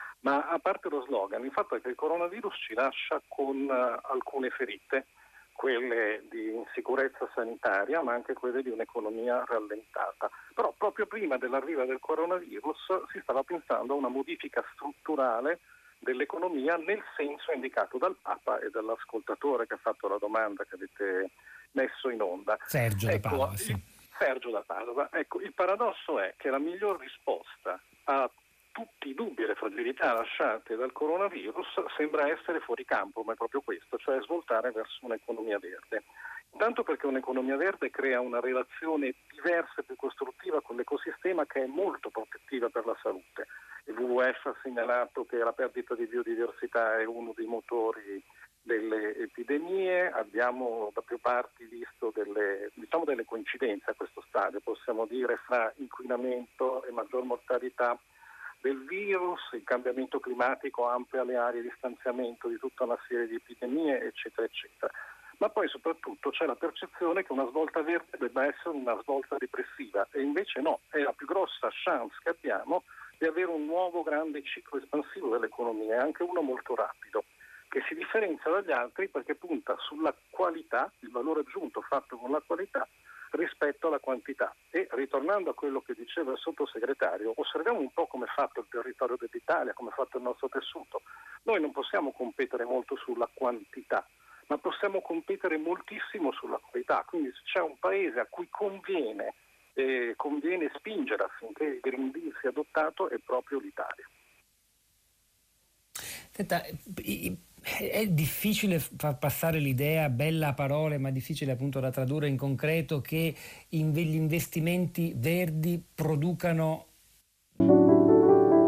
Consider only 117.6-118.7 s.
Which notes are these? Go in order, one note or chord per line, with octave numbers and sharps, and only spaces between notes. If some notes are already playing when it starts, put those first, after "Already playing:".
Already playing: A2 F#3 C#4 E4
D4 F#4
E4 G4
F#4 A4
F#4
E4 G4
E4